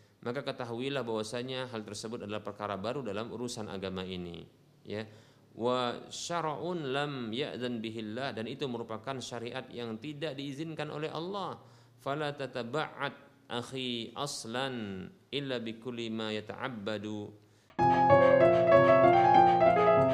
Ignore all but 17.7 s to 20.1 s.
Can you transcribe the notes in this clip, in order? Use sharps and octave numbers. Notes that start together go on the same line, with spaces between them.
C3 F3 G#5
G#5
C3 F3 C#5
C5
C#5
A#2 F3 E5
E5
C3 F3 C#5
E5
A#2 F3 F5
G5
G#5
A#2 F3 G5
E5
A#2 F3 F5
G#4
E5
C3